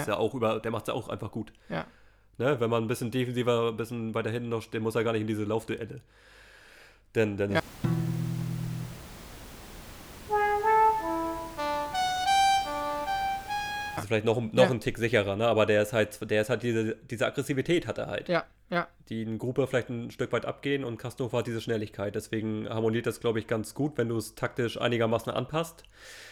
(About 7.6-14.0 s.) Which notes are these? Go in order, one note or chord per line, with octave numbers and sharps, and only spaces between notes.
B2 E3 F3
G#4
A4
E4
D4
F#5
G5
D4
G5
G#5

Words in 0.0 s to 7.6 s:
ist ja auch über, der macht es ja auch einfach gut. Ja. Ne? Wenn man ein bisschen defensiver, ein bisschen weiter hinten noch steht, muss er gar nicht in diese Laufduelle. Denn dann ja.